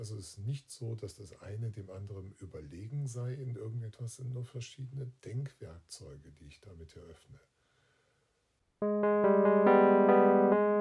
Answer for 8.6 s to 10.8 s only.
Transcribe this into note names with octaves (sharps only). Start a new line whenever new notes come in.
G#3
G#3
G3
G#3
G3 B3
G3 B3
G#3